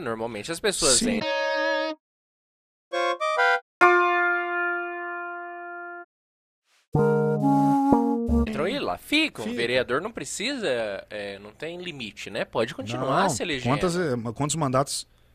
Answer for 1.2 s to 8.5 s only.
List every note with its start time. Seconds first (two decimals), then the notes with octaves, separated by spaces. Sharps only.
1.21 D#4 C#5
2.93 F4 C5 C#5 C#6
3.21 D#5 D6
3.38 B4 F5 G5 B5
3.81 F4 D6
6.95 D3 G#3 A#4
7.41 C#4
7.92 A#3
8.28 C#2 A#3